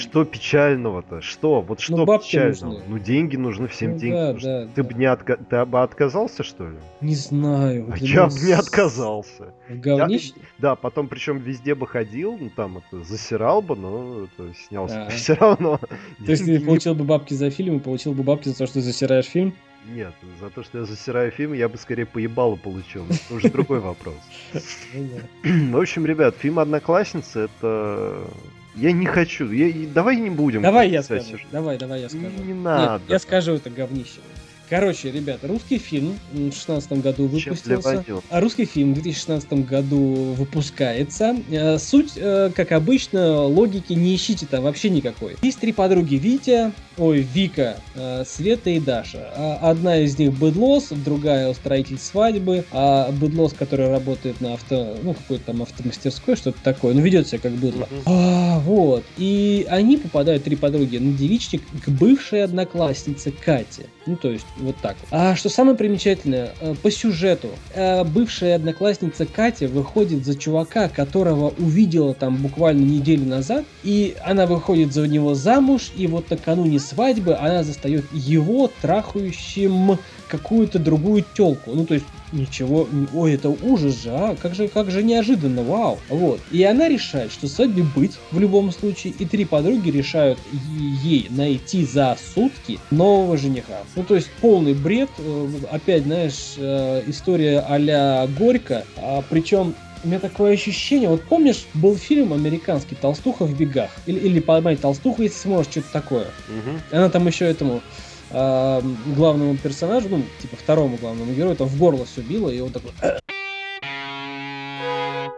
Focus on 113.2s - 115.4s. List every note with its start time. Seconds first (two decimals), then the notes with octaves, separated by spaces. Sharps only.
113.30 G4
113.83 C#3
114.79 G#4 B4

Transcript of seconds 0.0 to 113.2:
Что печального-то? Что? Вот что ну, печального? Нужны. Ну, деньги нужны, всем ну, деньги да, нужны. Да, ты да. бы не отка... ты бы отказался, что ли? Не знаю. А я бы не отказался. Говнище? Я... Да, потом причем везде бы ходил, ну там это засирал бы, но это, снялся а. все равно. То есть ты получил бы бабки за фильм и получил бы бабки за то, что ты засираешь фильм? Нет, за то, что я засираю фильм, я бы скорее поебало получил. Это уже другой вопрос. Ну в общем, ребят, фильм «Одноклассница»— это я не хочу. Я, давай не будем. Давай я скажу. Сюжет. Давай, давай я скажу. Не надо. Нет, я скажу это говнище. Короче, ребята, русский фильм в 2016 году выпустился. А русский фильм в 2016 году выпускается. Э, суть, э, как обычно, логики не ищите там вообще никакой. Есть три подруги Витя, ой, Вика, э, Света и Даша. А одна из них быдлос, другая устроитель свадьбы, а быдлос, который работает на авто, ну, какой-то там автомастерской, что-то такое, ну, ведет себя как быдло. А, вот. И они попадают, три подруги, на девичник к бывшей однокласснице Кате. Ну, то есть, вот так. А что самое примечательное, э, по сюжету, э, бывшая одноклассница Катя выходит за чувака, которого увидела там буквально неделю назад, и она выходит за него замуж, и вот накануне свадьбы она застает его трахающим какую-то другую телку. Ну, то есть, ничего, ой, это ужас же, а, как же, как же неожиданно, вау. Вот. И она решает, что свадьбе быть в любом случае, и три подруги решают ей найти за сутки нового жениха. Ну, то есть полный бред. Э, опять, знаешь, э, история а-ля Горько. А, причем у меня такое ощущение, вот помнишь, был фильм американский «Толстуха в бегах», или, или поймай толстуху, если сможешь, что-то такое. Угу. Она там еще этому э, главному персонажу, ну, типа второму главному герою, там в горло все било, и он такой,